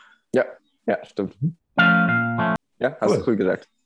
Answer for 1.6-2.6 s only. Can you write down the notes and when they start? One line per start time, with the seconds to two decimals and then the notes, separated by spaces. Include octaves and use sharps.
1.77 F3 A3 C#4 F5
2.08 A#2 F5
2.38 F3 A3 C#4